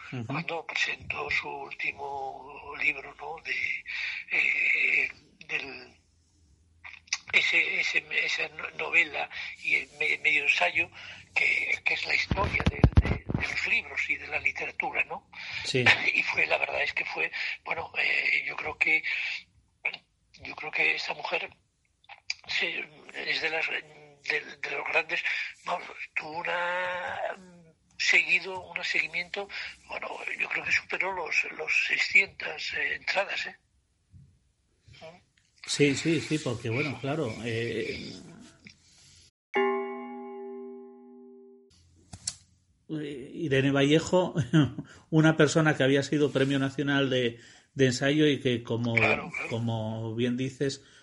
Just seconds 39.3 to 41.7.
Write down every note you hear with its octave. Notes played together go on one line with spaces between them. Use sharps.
B3 G4 G#5 B6 C#7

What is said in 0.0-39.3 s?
uh -huh. cuando presentó su último libro, ¿no? De eh, del ese, ese, esa novela y el medio ensayo que, que es la historia de, de, de, los libros y de la literatura, ¿no? Sí. Y fue, la verdad es que fue, bueno, eh, yo creo que yo creo que esa mujer sí, es de las de, de los grandes, tuvo una seguido, un seguimiento, bueno, yo creo que superó los, los 600 eh, entradas, ¿eh? Sí, sí, sí, porque bueno, claro, eh,